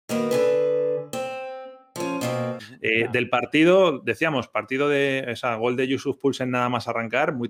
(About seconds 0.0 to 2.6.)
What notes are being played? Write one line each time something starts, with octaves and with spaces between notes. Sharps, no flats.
D#3 A#3 B3 F#4
D3 G#4 B4
C4
F3 C#4
B2 A#3 C4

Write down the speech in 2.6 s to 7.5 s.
Eh, del partido, decíamos, partido de esa gol de Yusuf Pulsen nada más arrancar, muy